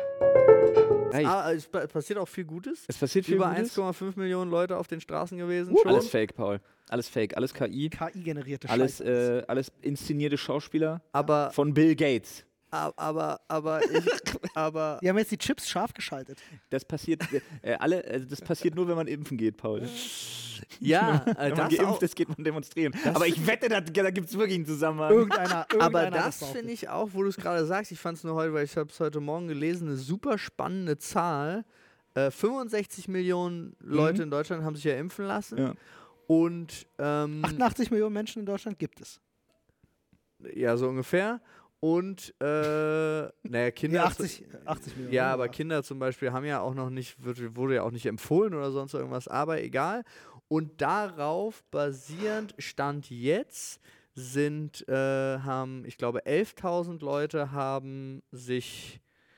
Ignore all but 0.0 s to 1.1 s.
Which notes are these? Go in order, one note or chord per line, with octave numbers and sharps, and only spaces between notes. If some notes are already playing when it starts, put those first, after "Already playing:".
Already playing: C#5
C#5
C5
A4
A4
A4
G#4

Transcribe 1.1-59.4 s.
Reicht. Ah, es passiert auch viel Gutes. Es passiert viel Über 1,5 Millionen Leute auf den Straßen gewesen. Uh, alles Fake, Paul. Alles Fake. Alles KI. KI-generierte alles, äh, alles inszenierte Schauspieler. Aber von Bill Gates. Aber, aber, ich, aber. Die haben jetzt die Chips scharf geschaltet. Das passiert, äh, alle, also das passiert nur, wenn man impfen geht, Paul. Ja, äh, wenn man geimpft auch, ist, geht man demonstrieren. Aber ich wette, da, da gibt es wirklich einen Zusammenhang. Irgendeiner, irgendeiner Aber das finde ich auch, wo du es gerade sagst, ich fand es nur heute, weil ich habe es heute Morgen gelesen, eine super spannende Zahl. Äh, 65 Millionen Leute mhm. in Deutschland haben sich ja impfen lassen. Ja. Und ähm, 88 Millionen Menschen in Deutschland gibt es. Ja, so ungefähr. Und, äh, naja, Kinder. Ja, 80, 80 Millionen. Ja, aber Kinder zum Beispiel haben ja auch noch nicht, wurde ja auch nicht empfohlen oder sonst irgendwas, aber egal. Und darauf basierend Stand jetzt sind, äh, haben, ich glaube, 11.000 Leute haben sich